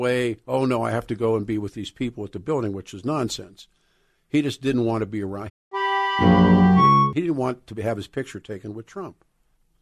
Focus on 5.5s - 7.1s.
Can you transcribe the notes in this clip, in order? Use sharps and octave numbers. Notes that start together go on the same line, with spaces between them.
G4 B5
A#1 F#2 F#3 F5
C#2 C#6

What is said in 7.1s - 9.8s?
He didn't want to have his picture taken with Trump.